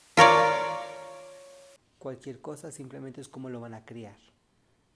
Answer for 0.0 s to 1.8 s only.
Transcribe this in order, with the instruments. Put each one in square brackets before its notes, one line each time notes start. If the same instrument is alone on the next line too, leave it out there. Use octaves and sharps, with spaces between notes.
[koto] F4 A#4 C#5 D5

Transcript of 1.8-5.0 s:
cualquier cosa, simplemente es cómo lo van a criar.